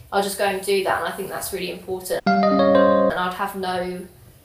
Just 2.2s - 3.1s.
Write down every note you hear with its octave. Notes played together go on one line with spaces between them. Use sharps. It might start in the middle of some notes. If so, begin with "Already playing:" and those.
G3 F5
D#5
C#4
C#5
C#4 C5